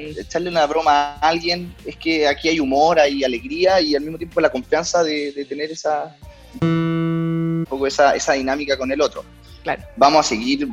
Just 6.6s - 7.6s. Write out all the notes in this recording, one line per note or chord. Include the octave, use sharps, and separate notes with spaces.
E3